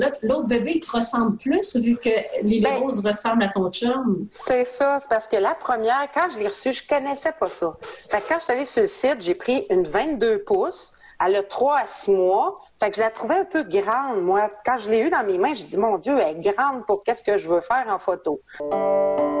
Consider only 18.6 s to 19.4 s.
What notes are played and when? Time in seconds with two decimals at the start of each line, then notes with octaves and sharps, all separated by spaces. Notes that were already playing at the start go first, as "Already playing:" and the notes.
Already playing: D3
18.71 G3 E5
19.18 D3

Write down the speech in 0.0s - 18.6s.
L'autre bébé, il te ressemble plus vu que Lily ben, Rose ressemble à ton chum. C'est ça. C'est parce que la première, quand je l'ai reçue, je connaissais pas ça. Fait que quand je suis allée sur le site, j'ai pris une 22 pouces. Elle a 3 à 6 mois. Fait que je la trouvais un peu grande, moi. Quand je l'ai eue dans mes mains, je dis, mon Dieu, elle est grande pour qu'est-ce que je veux faire en photo.